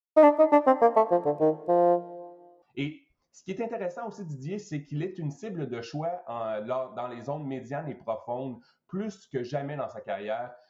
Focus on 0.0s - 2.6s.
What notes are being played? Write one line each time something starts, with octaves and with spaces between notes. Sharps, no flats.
D#4
D4
D#4
D4
C4
A#3
A3
F3
D3
D#3
F3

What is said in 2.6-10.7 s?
Et ce qui est intéressant aussi, Didier, c'est qu'il est une cible de choix dans les zones médianes et profondes plus que jamais dans sa carrière.